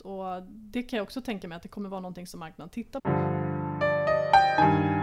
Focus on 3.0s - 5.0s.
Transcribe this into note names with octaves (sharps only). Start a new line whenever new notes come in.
G2 D3 F3
D5
D#5
G5
G2 D#3 G#5